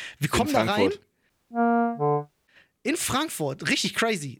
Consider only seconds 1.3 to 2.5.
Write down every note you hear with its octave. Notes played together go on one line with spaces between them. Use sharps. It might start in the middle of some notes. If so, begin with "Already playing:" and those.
A#3
D3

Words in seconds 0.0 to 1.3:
Wir kommen da rein.